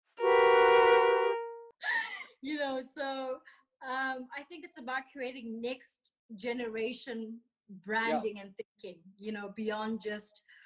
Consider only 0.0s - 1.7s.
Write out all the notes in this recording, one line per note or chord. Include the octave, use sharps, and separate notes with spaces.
F#4 G4 A#4 B4